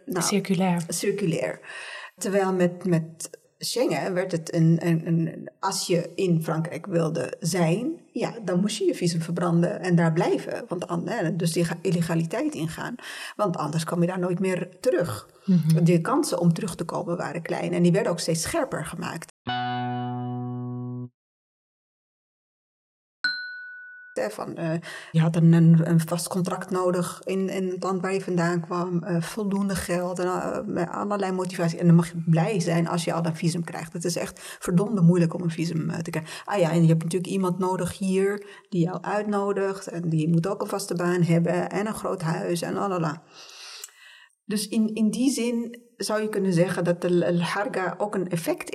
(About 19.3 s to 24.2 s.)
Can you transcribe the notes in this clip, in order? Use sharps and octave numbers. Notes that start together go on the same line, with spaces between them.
B2 F#5
F#6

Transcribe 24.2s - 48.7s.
Hè, van, uh, je had een, een, vast contract nodig in, in het land waar je vandaan kwam. Uh, voldoende geld en uh, allerlei motivatie. En dan mag je blij zijn als je al een visum krijgt. Het is echt verdomde moeilijk om een visum te krijgen. Ah ja, en je hebt natuurlijk iemand nodig hier die jou uitnodigt. En die moet ook een vaste baan hebben en een groot huis en Dus in, in die zin zou je kunnen zeggen dat de Harga ook een effect